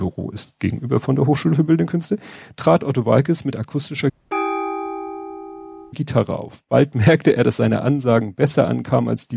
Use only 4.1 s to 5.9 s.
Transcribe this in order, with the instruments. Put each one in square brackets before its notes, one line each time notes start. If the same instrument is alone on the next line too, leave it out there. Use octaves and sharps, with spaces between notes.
[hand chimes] E4 G4 G5 G#5 D#6 D7